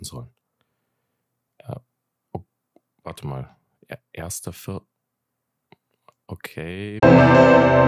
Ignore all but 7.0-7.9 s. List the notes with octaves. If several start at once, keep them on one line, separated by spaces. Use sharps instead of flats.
E2 C3 E3 C5
D5
C5
C5